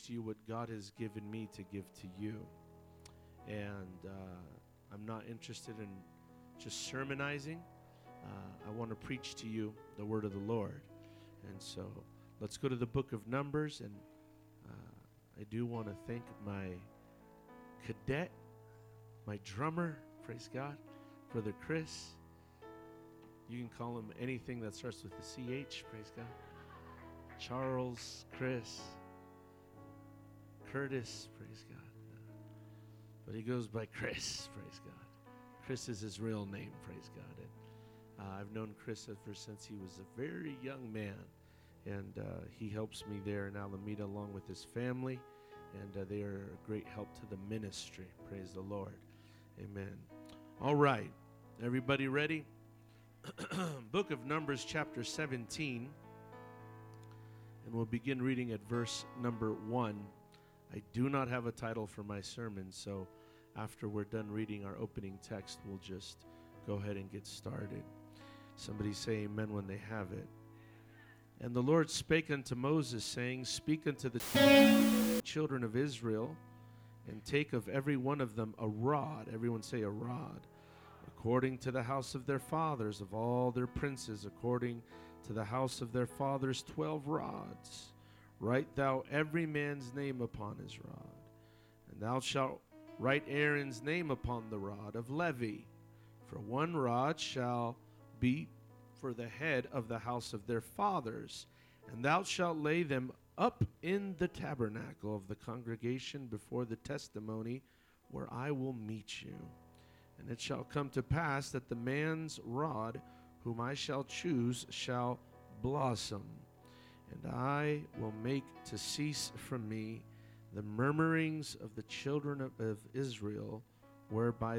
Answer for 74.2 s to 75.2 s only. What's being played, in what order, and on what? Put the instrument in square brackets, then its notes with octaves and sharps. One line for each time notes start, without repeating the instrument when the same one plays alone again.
[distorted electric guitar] C#4 [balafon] D5
[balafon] A3
E4
B4